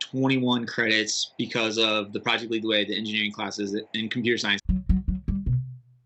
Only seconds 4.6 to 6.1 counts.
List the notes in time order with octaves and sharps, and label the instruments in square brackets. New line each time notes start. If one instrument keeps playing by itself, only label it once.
[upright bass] F#3
F#3
F#3
G3
B2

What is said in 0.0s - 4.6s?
21 credits because of the Project Lead the Way, the engineering classes and computer science